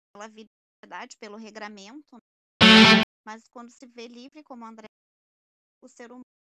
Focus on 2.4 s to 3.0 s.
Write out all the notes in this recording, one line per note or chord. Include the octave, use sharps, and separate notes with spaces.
F#3 A3
G3
A3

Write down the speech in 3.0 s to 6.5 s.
mas quando se vê livre como André, o ser humano